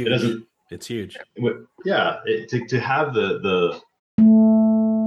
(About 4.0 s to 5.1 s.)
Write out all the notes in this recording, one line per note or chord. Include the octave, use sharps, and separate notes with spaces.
A3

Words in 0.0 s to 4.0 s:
It doesn't, It's huge. yeah, it, to, to have the, the